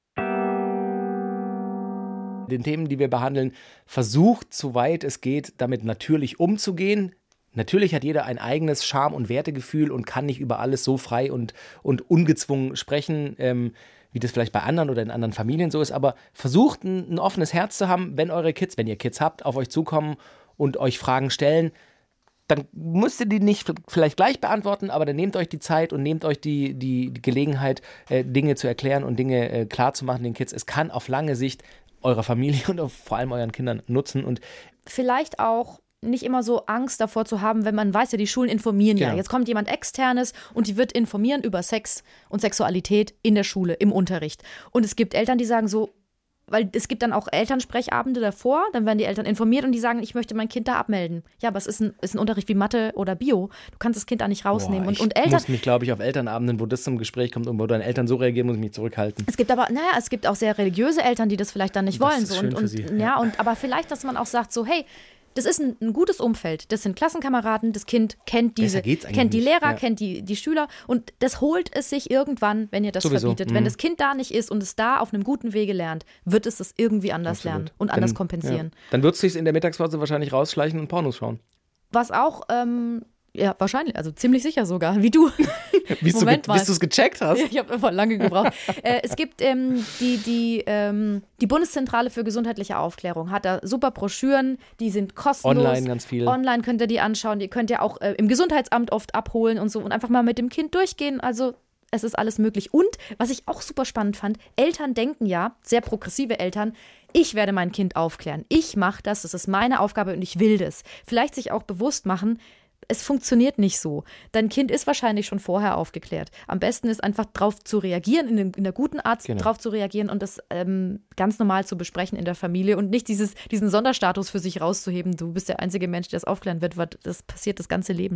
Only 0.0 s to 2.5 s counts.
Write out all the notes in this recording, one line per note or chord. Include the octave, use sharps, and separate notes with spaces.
G3 A#3 B3 G4 E5